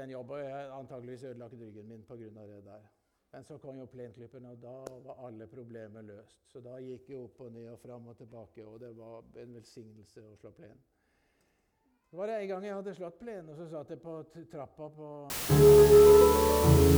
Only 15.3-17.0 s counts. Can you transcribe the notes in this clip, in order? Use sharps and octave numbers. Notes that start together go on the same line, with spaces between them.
D2 D3 F#3 A3 G#4
G#4
A4
B4
A4
B4
C#5
D5
E2 C#3 G#3